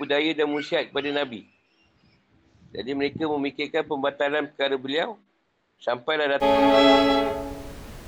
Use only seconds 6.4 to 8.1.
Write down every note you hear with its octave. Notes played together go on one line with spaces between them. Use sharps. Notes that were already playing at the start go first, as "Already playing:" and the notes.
Already playing: A3 C#4 G#4
E5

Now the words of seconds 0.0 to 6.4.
daya dan musyad kepada Nabi. Jadi mereka memikirkan pembatalan perkara beliau sampailah